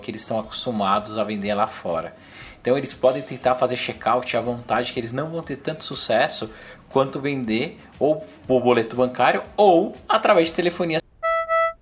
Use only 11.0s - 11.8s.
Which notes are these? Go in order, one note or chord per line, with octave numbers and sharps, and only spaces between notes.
E5
E5